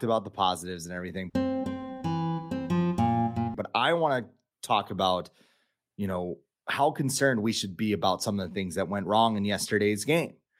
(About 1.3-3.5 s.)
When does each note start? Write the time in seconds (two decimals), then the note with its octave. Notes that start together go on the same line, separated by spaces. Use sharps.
1.35 C4
1.66 C4
2.04 E3
2.51 C4
2.70 F3
2.98 A#2
3.36 A#2